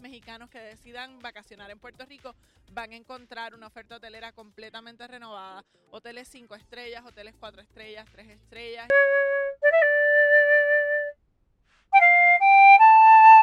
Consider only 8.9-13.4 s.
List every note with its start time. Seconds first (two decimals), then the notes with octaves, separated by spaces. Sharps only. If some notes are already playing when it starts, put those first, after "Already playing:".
Already playing: C#5
9.63 D5
9.72 E5
9.82 D5
11.93 G5
12.01 F5
12.40 G5
12.79 A5